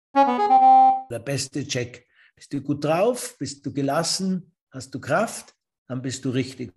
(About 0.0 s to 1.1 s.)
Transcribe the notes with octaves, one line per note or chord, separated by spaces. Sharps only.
C#4
B3
G#4
C4
C4